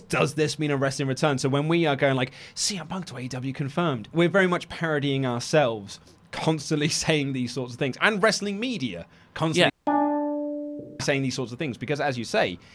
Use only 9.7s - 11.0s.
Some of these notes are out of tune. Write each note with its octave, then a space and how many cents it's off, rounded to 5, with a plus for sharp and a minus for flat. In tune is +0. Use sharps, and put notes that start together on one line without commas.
D4 +0 G#5 +0